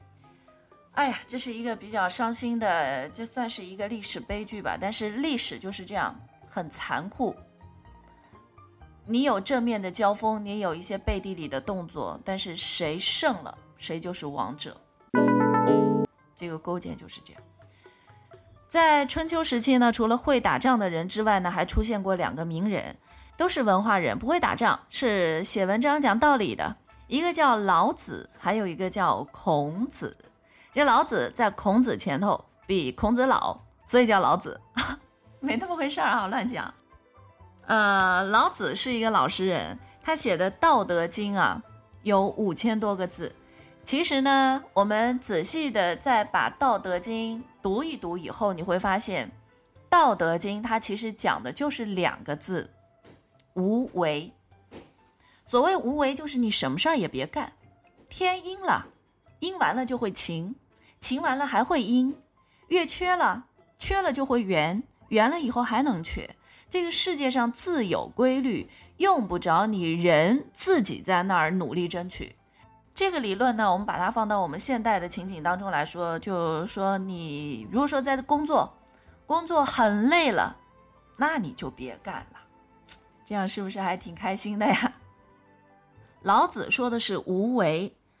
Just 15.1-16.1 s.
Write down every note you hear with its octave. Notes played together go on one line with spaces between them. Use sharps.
B2 G#3 D4 B4
B4
A4
A4
D3 G#3 B3